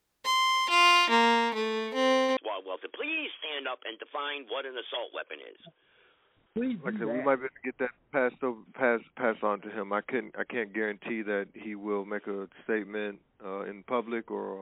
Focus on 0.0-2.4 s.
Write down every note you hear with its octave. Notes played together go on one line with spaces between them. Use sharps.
C6
F4
A#3
A3
C4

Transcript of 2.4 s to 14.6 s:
Swalwell to please stand up and define what an assault weapon is? Please like I do said, we might be able to get that passed over, pass pass on to him. I can't I can't guarantee that he will make a statement uh, in public or